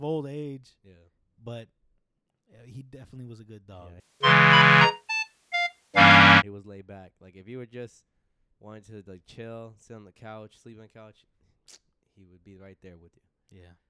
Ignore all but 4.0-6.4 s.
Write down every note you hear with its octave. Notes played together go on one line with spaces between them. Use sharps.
C#3 E3 G#3 C6
B5
A#5
A5
F5
G2 E3 G3 A#3 C#4 F5